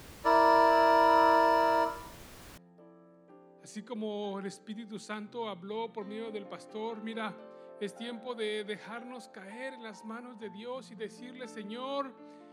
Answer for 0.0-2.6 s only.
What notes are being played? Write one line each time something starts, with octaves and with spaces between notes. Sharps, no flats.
E4 A#4 D5